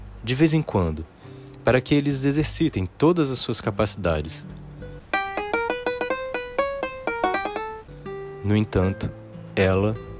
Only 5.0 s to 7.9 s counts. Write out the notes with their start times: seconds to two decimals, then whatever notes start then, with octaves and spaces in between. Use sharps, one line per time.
5.13 G4
5.37 G#4
5.53 A#4
5.70 B4
5.86 B4
6.01 B4
6.10 C5
6.34 B4
6.58 C#5
6.83 C5
7.07 A#4
7.24 F#4
7.34 G4
7.45 G#4
7.56 A4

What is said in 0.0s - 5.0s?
de vez em quando, para que eles exercitem todas as suas capacidades.